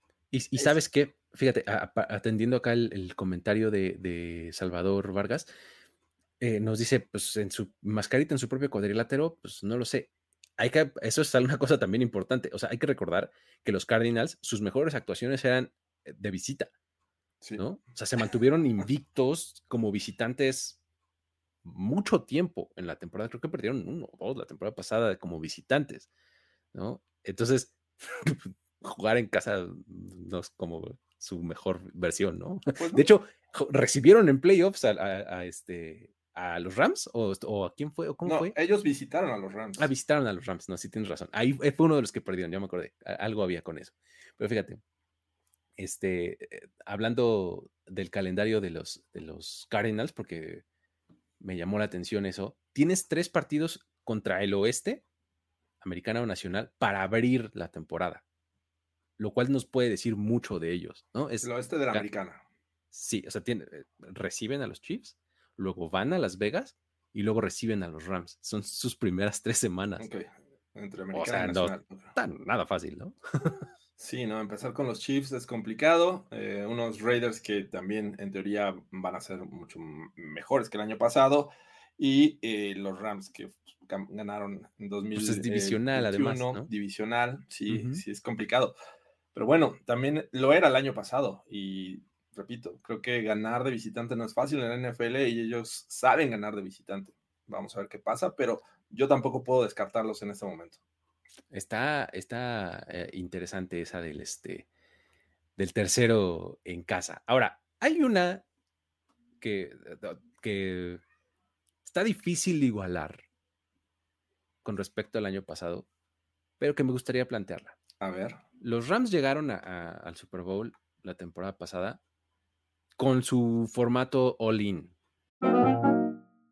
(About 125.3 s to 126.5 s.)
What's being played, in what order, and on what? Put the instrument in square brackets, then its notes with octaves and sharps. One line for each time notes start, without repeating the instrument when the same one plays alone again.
[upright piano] F#3 A#3 D#4 [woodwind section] C4
[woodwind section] B3
[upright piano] A#2 [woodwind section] C4
[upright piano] F#3 A#3 D#4 [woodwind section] C#4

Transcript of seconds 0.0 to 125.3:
Y, sabes qué, fíjate, atendiendo acá el, comentario de, Salvador Vargas, nos dice, pues en su mascarita, en su propio cuadrilátero, pues no lo sé. Hay que, eso es una cosa también importante. O sea, hay que recordar que los Cardinals, sus mejores actuaciones eran de visita. O sea, se mantuvieron invictos como visitantes mucho tiempo en la temporada. Creo que perdieron uno o dos la temporada pasada como visitantes, ¿no? Entonces, jugar en casa no es como su mejor versión, ¿no? Pues de hecho, recibieron en playoffs a, este a los Rams o, a quién fue o cómo fue? Ellos visitaron a los Rams. Ah, visitaron a los Rams, no, sí tienes razón. Ahí fue uno de los que perdieron, ya me acordé. Algo había con eso. Pero fíjate, este, eh, hablando del calendario de los, de los Cardinals, porque me llamó la atención eso, tienes tres partidos contra el oeste, americana o nacional, para abrir la temporada, lo cual nos puede decir mucho de ellos, ¿no? Es el oeste de la americana. Sí, o sea, eh, reciben a los Chiefs, luego van a Las Vegas y luego reciben a los Rams. Son sus primeras tres semanas. Entre americana y nacional. nada fácil, ¿no? Sí, no, empezar con los Chiefs es complicado. Eh, unos Raiders que también en teoría van a ser mucho mejores que el año pasado. Y eh, los Rams que ganaron en 2000. Pues es divisional, además. ¿no? Divisional, sí, sí, es complicado. Pero bueno, también lo era el año pasado. Y repito, creo que ganar de visitante no es fácil en la NFL y ellos saben ganar de visitante. Vamos a ver qué pasa, pero yo tampoco puedo descartarlos en este momento. Está, está eh, interesante esa del, este, del tercero en casa. Ahora, hay una que, que está difícil de igualar con respecto al año pasado, pero que me gustaría plantearla. A ver. Los Rams llegaron al Super Bowl la temporada pasada con su formato all-in,